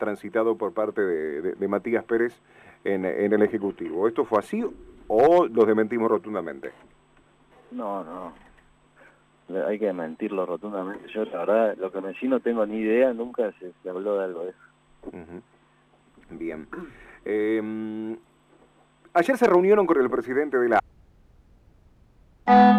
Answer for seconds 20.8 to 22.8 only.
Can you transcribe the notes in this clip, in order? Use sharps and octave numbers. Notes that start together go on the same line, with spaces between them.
G#3 B3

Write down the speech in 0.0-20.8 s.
transitado por parte de, Matías Pérez en, el Ejecutivo. ¿Esto fue así o los desmentimos rotundamente? No, no. Hay que mentirlo rotundamente. Yo, la verdad, lo que me sí no tengo ni idea, nunca se, habló de algo de eso. Bien. Eh, ayer se reunieron con el presidente de la